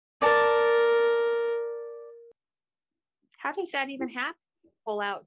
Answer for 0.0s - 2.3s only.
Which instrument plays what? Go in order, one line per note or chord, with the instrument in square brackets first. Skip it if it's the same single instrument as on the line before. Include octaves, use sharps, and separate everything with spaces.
[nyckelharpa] A#4 [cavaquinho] D5 A5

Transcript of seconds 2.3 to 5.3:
How does that even happen? Pull out